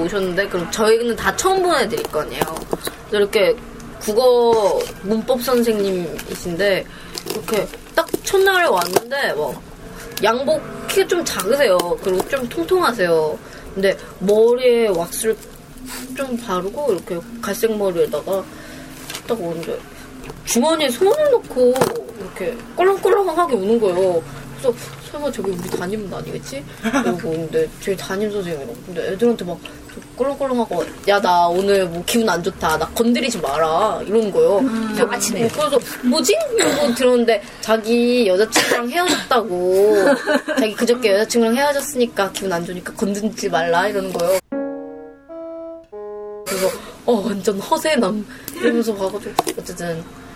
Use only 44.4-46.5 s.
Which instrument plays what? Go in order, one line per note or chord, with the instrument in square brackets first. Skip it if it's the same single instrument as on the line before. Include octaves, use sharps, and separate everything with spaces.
[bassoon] D#3 [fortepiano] C#4
[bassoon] E4
G#3